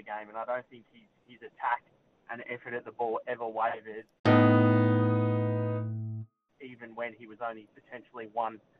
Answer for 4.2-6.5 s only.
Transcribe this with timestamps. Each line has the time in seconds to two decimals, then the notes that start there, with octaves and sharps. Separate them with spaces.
4.25 A2 B3 D#4